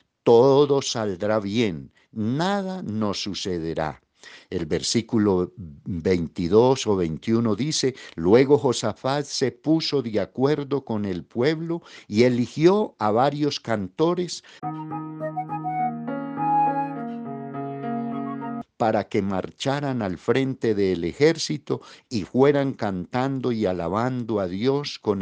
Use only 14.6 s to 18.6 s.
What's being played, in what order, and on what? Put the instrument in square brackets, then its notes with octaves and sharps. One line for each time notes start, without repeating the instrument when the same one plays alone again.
[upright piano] D#3 [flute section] F#5
[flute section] A#5
[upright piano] D#3 [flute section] G#5
[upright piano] D#3 [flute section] D#5
[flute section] F#5
[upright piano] D#3 [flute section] G#5
[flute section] F#5
[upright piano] A#3
C#4
[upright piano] D#3 [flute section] G#5
[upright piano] C#4
A#3
C#3
C#3
A#3
[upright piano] C#3 [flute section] C#6
[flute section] C#6
[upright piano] A#3 [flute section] A#5